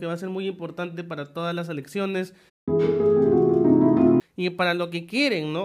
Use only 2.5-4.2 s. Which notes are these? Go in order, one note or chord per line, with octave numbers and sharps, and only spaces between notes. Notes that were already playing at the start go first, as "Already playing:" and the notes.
E3 G#4
E3 A4
A3 G#4
C3 G4
F4
E3 F#4
A3 F4
C3 D#4
A3 E4
C3 F4